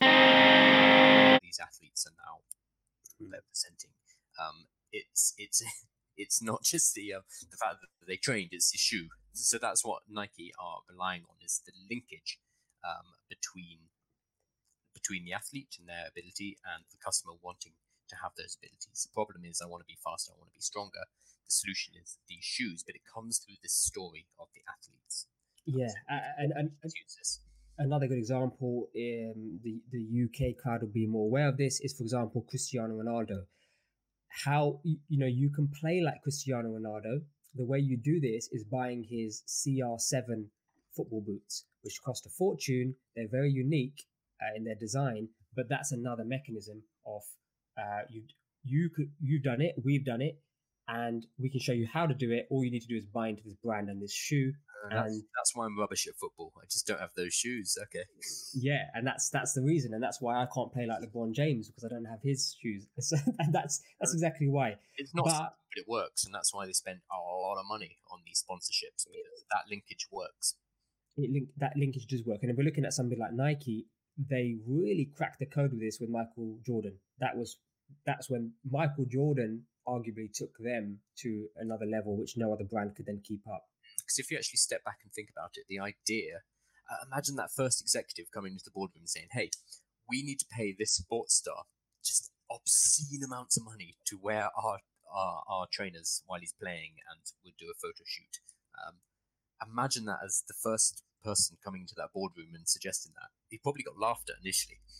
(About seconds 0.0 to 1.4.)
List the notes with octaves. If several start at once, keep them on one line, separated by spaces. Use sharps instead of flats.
C4 D#4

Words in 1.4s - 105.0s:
these athletes are now Hmm. representing. Um, it's it's it's not just the uh, the fact that they trained; it's the shoe. So that's what Nike are relying on is the linkage um, between between the athlete and their ability and the customer wanting to have those abilities. The problem is, I want to be faster, I want to be stronger. The solution is these shoes, but it comes through this story of the athletes. yeah. And, and, and this. Another good example, um, the the UK crowd will be more aware of this. Is for example Cristiano Ronaldo. How you, you know you can play like Cristiano Ronaldo, the way you do this is buying his CR7 football boots, which cost a fortune. They're very unique uh, in their design, but that's another mechanism of uh, you you could you've done it, we've done it, and we can show you how to do it. All you need to do is buy into this brand and this shoe. Uh, that's, and that's why I'm rubbish at football. I just don't have those shoes. Okay. Yeah, and that's that's the reason, and that's why I can't play like LeBron James because I don't have his shoes. So, and that's that's exactly why. It's not, but, but it works, and that's why they spend a lot of money on these sponsorships because that linkage works. It link that linkage does work, and if we're looking at something like Nike, they really cracked the code with this with Michael Jordan. That was that's when Michael Jordan arguably took them to another level, which no other brand could then keep up. Because if you actually step back and think about it, the idea uh, imagine that first executive coming into the boardroom and saying, hey, we need to pay this sports star just obscene amounts of money to wear our, our, our trainers while he's playing and we'll do a photo shoot. Um, imagine that as the first person coming into that boardroom and suggesting that. He probably got laughter initially,